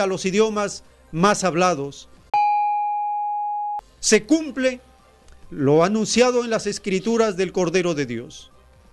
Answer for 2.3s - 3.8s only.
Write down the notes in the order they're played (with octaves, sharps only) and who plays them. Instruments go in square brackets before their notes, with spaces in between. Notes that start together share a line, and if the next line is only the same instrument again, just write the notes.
[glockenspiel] G#5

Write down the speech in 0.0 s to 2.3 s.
a los idiomas más hablados.